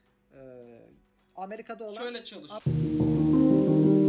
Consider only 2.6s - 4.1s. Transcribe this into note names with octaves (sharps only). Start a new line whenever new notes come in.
D#2
D#3
D#2
D#3
C4
G3
D#3
G3